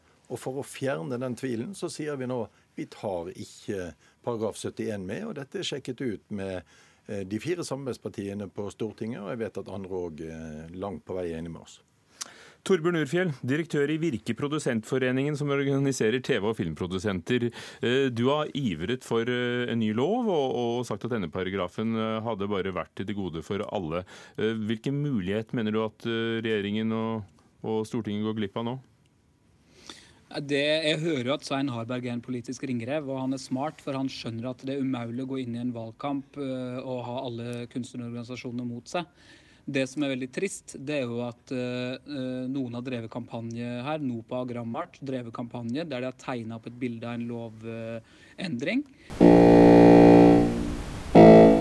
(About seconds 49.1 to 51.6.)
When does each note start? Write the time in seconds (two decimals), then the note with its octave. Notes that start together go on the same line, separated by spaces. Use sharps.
49.20 A#1
51.14 A1